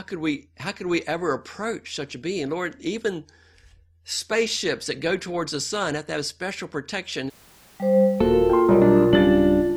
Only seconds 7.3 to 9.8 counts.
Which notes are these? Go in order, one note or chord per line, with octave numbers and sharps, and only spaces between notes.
G3 C5
D#1 A#3 F4 F#4 A4 A#4
F4 G5 C6
B1 G3 A#4
D4
D1 C#3 G3 D4 A6 F#7